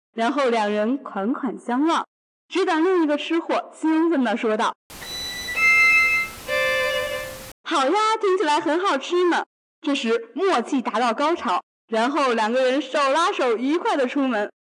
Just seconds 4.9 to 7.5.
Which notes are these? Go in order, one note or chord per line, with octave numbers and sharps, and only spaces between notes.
B6
E6 C7
C5 D5